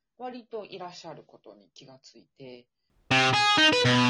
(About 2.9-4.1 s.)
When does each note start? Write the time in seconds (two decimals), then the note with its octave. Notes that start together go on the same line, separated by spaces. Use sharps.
3.11 C3
3.34 G#4
3.58 D#4
3.73 B4
3.85 B2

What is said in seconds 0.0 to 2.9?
割といらっしゃることに気がついて、